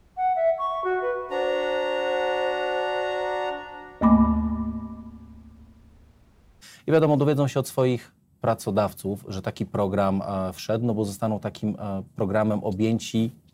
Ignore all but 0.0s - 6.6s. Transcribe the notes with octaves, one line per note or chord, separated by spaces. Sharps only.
F#5
E5
C#6
F#4
B4
D4 F#4 C5 A#5
D2 G#2 A3 A#3 B5 D6